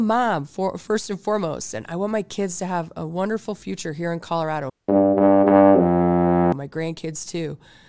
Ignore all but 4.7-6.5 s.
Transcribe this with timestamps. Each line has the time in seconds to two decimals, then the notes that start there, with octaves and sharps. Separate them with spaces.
4.88 G2
5.17 G2
5.46 G2
5.76 F2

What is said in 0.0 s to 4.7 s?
mom, for, first and foremost, and I want my kids to have a wonderful future here in Colorado,